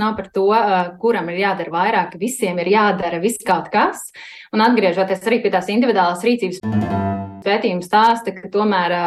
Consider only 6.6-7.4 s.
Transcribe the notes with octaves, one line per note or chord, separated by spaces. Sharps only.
A2
G#2
F2
G2